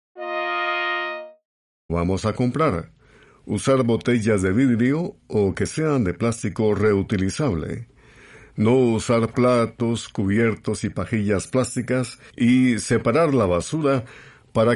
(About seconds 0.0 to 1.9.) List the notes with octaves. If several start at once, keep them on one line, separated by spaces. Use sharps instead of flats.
A#3 F4 D#5